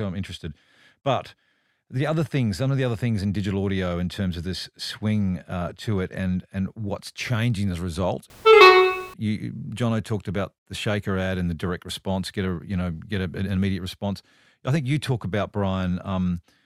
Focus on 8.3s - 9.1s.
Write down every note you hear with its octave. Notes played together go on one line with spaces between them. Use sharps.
A4
G#4
F#4